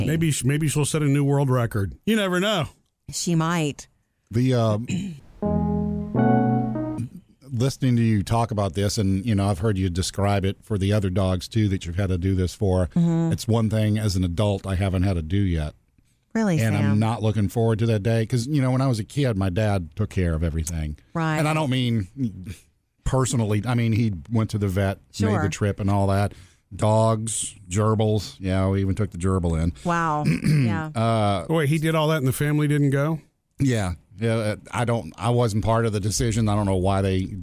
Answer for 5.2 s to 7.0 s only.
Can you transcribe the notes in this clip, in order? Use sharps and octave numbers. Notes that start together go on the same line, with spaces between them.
E2 G#3
B2 A3 C#4 F#5
D#4